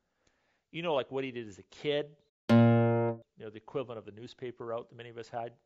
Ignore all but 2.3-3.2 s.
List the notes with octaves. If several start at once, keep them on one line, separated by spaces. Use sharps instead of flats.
A#2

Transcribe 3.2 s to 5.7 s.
you know, the equivalent of the newspaper route that many of us had.